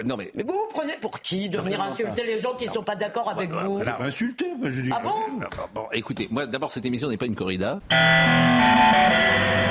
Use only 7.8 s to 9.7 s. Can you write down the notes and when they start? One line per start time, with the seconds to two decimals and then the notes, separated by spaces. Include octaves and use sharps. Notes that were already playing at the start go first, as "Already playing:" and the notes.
7.92 E3 E5 G5
8.26 B3
8.59 A3 F#5 A5
8.76 F#5 A5
8.93 F#3 D5 F#5
9.10 C5 E5
9.28 G2